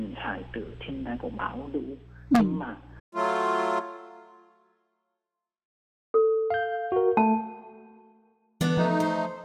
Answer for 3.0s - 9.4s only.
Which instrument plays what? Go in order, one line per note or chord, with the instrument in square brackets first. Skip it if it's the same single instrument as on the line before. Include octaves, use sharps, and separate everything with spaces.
[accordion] F#3 A3 F4
[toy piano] A4
[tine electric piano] F5 G6
F#4 A#4
[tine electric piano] A3 [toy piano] A5
[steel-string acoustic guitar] D3 B3 D4 [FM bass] E3
[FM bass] F3 [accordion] A3 D#4
[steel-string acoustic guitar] C5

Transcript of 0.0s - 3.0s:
hại từ thiên tai của bão lũ ừ. nhưng mà